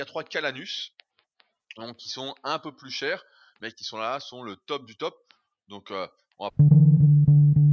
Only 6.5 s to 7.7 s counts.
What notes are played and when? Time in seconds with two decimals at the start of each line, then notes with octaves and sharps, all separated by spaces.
6.59 D3
6.71 D3 E3
7.00 D3
7.28 D3
7.56 D3